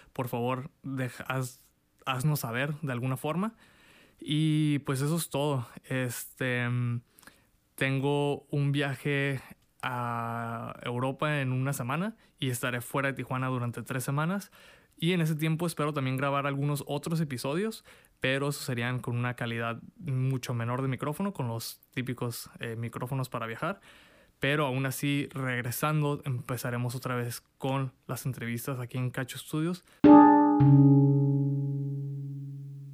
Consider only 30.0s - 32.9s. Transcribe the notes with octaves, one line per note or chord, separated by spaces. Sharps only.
D4 G#4
C#3